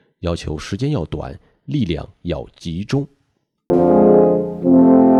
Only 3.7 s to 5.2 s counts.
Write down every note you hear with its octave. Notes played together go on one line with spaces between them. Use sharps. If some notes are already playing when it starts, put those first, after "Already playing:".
Already playing: F2 D3 F3
G#3 G#4
F2 C3 F3 A3 C4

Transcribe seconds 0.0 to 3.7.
要求时间要短，力量要集中。